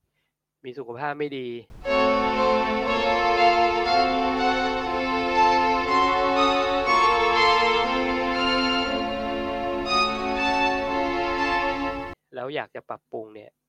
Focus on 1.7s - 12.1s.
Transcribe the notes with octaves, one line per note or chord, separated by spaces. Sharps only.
A3 C4 F#4 A4 C#5
C5
A#3 F4 A4 C#5
F5
C4 F#4 A4 F5
F#5
C4 F4 A4
A5
C#4 F#4 A4 C6
D#6
A#3 F4 A4 C#6
C6
C4 F4 A4
F6
A3 C#4 F4
A3 C#4 F#4 D#6
A5
C#4 F4 A4
A5